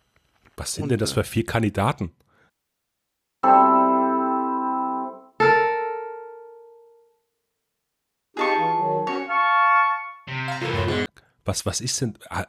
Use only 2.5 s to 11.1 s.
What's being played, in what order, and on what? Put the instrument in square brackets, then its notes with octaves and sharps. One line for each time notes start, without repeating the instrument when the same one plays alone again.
[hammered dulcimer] G3 C4 E4 A4
[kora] A4 A#4
[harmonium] D#4 F4 G4 [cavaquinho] G#4 A5 C#6
[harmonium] E3 F4
D#3 F#3
[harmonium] C#4 F#4 [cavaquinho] C#5
[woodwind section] F5 A5 C#6
[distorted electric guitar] C3
[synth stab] F5 A#5
[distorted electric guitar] C2 E3 [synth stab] F4 A#4 [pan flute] A4
[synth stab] F#2 A2 [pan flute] F4
[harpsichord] G#2 [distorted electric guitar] D3 [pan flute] B3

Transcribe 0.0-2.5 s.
Was sind und, denn das für vier Kandidaten?